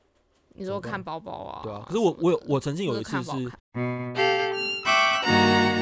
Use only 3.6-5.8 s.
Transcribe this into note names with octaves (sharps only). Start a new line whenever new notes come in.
B2
G4 A4 F5
F6
E5 G5 C#6 D6 E6 F#6
G2 D#3 A#3 F#4 F#5 A#5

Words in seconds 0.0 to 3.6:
你说看包包啊？对啊。可是我我有我曾经有一次是